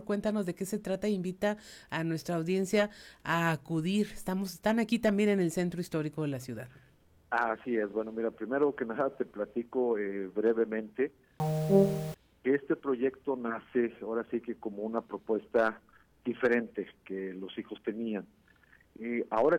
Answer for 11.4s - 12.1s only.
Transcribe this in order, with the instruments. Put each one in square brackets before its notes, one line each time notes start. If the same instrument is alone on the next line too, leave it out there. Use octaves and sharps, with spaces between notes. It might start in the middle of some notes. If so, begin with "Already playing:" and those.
Already playing: [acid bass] D#3
[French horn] G3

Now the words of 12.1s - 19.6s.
que este proyecto nace ahora sí que como una propuesta diferente que los hijos tenían. Y ahora